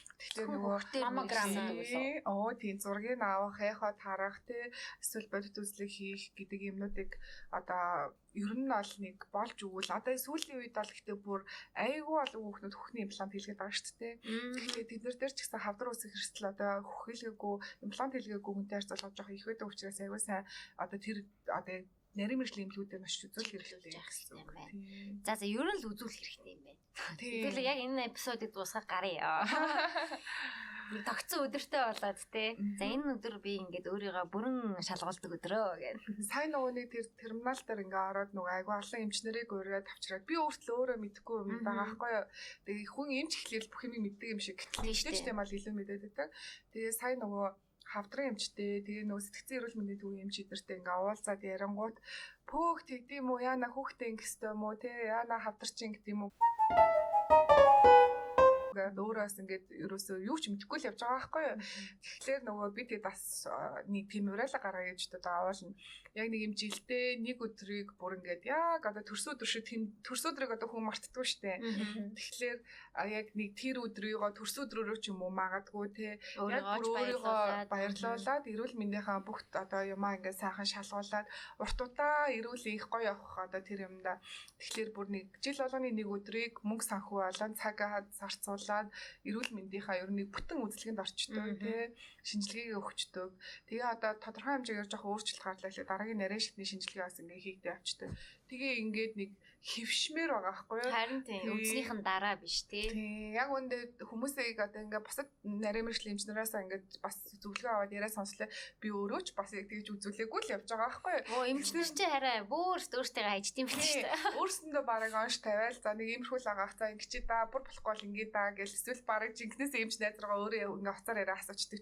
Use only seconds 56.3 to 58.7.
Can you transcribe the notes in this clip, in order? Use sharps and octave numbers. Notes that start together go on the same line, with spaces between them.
A#5
A5
F5
E5 A5
D#5
G#5
D#5 A#5
D5 A5
C#5
G#5
B4
C5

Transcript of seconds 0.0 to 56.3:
Тэгэхээр нөгөө маммограм үү? Oo тийм зургийг авах, яхаа тарах тий эсвэл бодит үзлэг хийх гэдэг юмнуудыг одоо ер нь бол нэг болж өгвөл. Одоо сүүлийн үед бол гэхдээ бүр айгүй олон хүүхнүүд хөхний имплант хийлгээд байгаа шүү дээ. Тэгэхээр тэд нар дээр ч гэсэн хавдар усыг хэрэгсэл одоо хөхөлгээгүй имплант хийлгээгүй хүнтэй харьцуулахад жоох их байдаг учраас айгүй сайн. Одоо тэр одоо нарийн мэржлийн имплүүдээр маш үзүүл хэрэглээ Яах гэсэн юм? Тийм. За за ер нь л үзүүл хэрэгтэй юм байна. Тийм. Тэгэл яг энэ эпизодыг дуусгах. Нэг тогтсон өдөртэй болоод те. За энэ өдөр би ингээд өөрийгөө бүрэн шалгуулдаг өдрөө гэх. Сайн нөгөө нэг тэр терминал дээр ингээ ороод нөгөө айгүй олон эмчнэрийг өрөөд авчираад би өөртөө өөрөө мэдэхгүй юм байгаа байхгүй юу. Тэгээ хүн эмч эхлээл бүх юм мэддэг юм шиг Тийм гэтэл дээ. тийм бол илүү мэдээд байдаг. Тэгээ сайн нөгөө хавдрын эмчтэй тэгээ нөгөө сэтгцэн эрүүл мэндийн төвийн эмч эдэртэй ингээ уулзаад ярангууд пөөх тэгдэм үү яана хүүхдээ ингэх ёстой юм уу те яана хавдарчин гэдэг юм уу